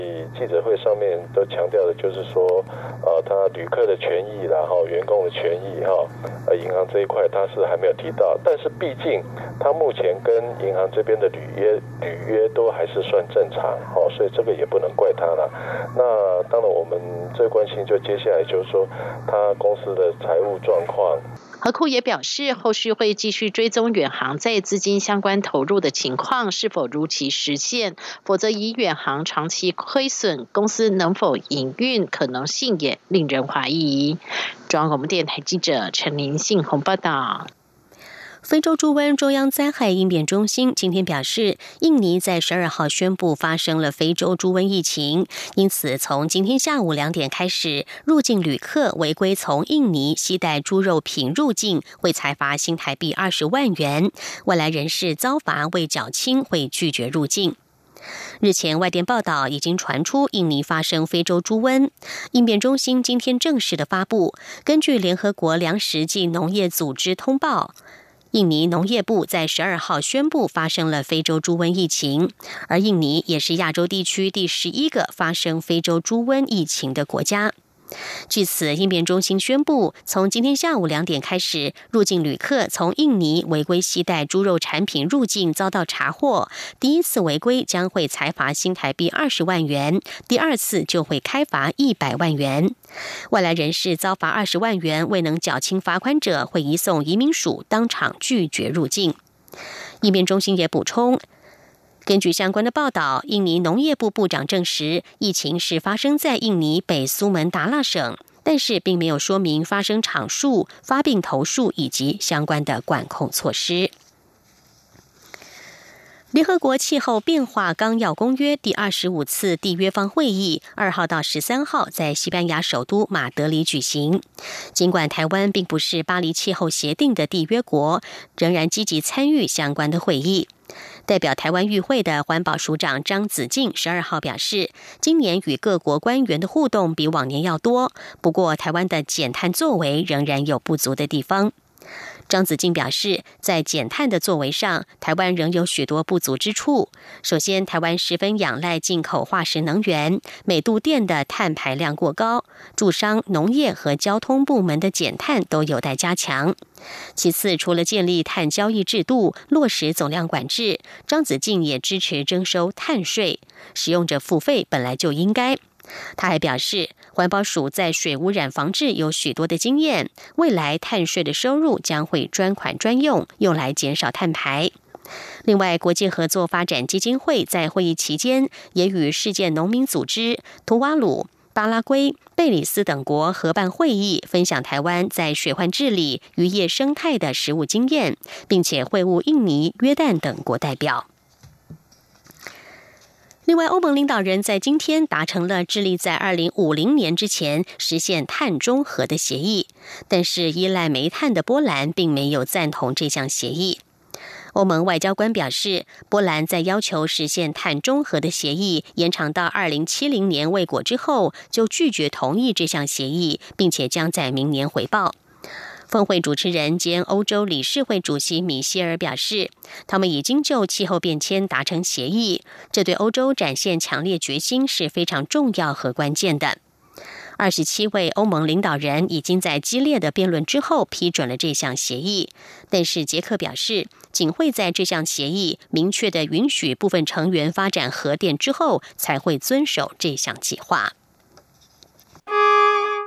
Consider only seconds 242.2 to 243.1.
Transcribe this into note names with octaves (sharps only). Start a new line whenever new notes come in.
G#4 D6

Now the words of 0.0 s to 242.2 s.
记者会上面都强调的就是说，呃，他旅客的权益然后员工的权益哈，呃，银行这一块他是还没有提到，但是毕竟他目前跟银行这边的履约履约都还是算正常，哦，所以这个也不能怪他了。那当然我们最关心就接下来就是说他公司的财务状况。何库也表示，后续会继续追踪远航在资金相关投入的情况是否如期实现，否则以远航长期亏损，公司能否营运可能性也令人怀疑。中央广播电台记者陈林信宏报道。非洲猪瘟中央灾害应变中心今天表示，印尼在十二号宣布发生了非洲猪瘟疫情，因此从今天下午两点开始，入境旅客违规从印尼携带猪肉品入境，会裁罚新台币二十万元；外来人士遭罚未缴清，会拒绝入境。日前，外电报道已经传出印尼发生非洲猪瘟，应变中心今天正式的发布，根据联合国粮食及农业组织通报。印尼农业部在十二号宣布发生了非洲猪瘟疫情，而印尼也是亚洲地区第十一个发生非洲猪瘟疫情的国家。据此，应变中心宣布，从今天下午两点开始，入境旅客从印尼违规携带猪肉产品入境遭到查获，第一次违规将会裁罚新台币二十万元，第二次就会开罚一百万元。外来人士遭罚二十万元未能缴清罚款者，会移送移民署当场拒绝入境。应变中心也补充。根据相关的报道，印尼农业部部长证实，疫情是发生在印尼北苏门答腊省，但是并没有说明发生场数、发病头数以及相关的管控措施。联合国气候变化纲要公约第二十五次缔约方会议二号到十三号在西班牙首都马德里举行。尽管台湾并不是巴黎气候协定的缔约国，仍然积极参与相关的会议。代表台湾与会的环保署长张子静十二号表示，今年与各国官员的互动比往年要多，不过台湾的减碳作为仍然有不足的地方。张子静表示，在减碳的作为上，台湾仍有许多不足之处。首先，台湾十分仰赖进口化石能源，每度电的碳排量过高，驻商、农业和交通部门的减碳都有待加强。其次，除了建立碳交易制度、落实总量管制，张子静也支持征收碳税，使用者付费本来就应该。他还表示，环保署在水污染防治有许多的经验，未来碳税的收入将会专款专用，用来减少碳排。另外，国际合作发展基金会在会议期间也与世界农民组织、图瓦鲁、巴拉圭、贝里斯等国合办会议，分享台湾在水患治理、渔业生态的实务经验，并且会晤印尼、约旦等国代表。另外，欧盟领导人在今天达成了致力在二零五零年之前实现碳中和的协议，但是依赖煤炭的波兰并没有赞同这项协议。欧盟外交官表示，波兰在要求实现碳中和的协议延长到二零七零年未果之后，就拒绝同意这项协议，并且将在明年回报。峰会主持人兼欧洲理事会主席米歇尔表示，他们已经就气候变迁达成协议，这对欧洲展现强烈决心是非常重要和关键的。二十七位欧盟领导人已经在激烈的辩论之后批准了这项协议，但是捷克表示，仅会在这项协议明确的允许部分成员发展核电之后，才会遵守这项计划。